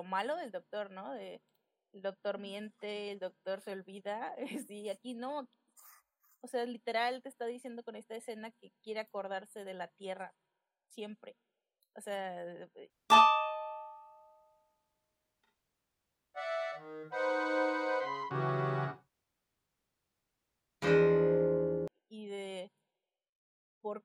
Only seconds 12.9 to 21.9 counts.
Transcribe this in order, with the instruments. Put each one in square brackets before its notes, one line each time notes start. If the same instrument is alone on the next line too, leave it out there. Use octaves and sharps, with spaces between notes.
[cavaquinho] D#5 A5 D6
[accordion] D5 E5 F#5
D#3
[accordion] D#4 C5 F#5 [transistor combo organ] B4
[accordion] C#3 [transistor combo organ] B5 C6
[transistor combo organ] C#3 F#4 [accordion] E3 F#3 G4
[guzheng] E2 F3 D4 C5 D#5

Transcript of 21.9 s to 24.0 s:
y de por